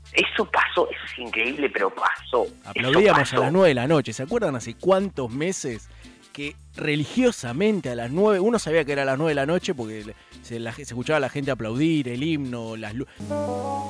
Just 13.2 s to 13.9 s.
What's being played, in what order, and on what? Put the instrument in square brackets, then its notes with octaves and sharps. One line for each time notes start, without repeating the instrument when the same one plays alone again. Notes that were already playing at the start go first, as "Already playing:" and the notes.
Already playing: [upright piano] G2 D#3 G#3
[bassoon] D4
B3
C#4